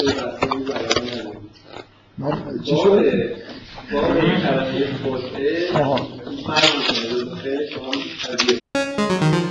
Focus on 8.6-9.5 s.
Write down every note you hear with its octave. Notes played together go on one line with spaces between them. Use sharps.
C#4
G#3
F#3
D#3
F3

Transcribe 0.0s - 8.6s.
بحثی بیان ندارید چی شد؟ باب طرفی خودعه فرق می‌کنه. خیلی شما یه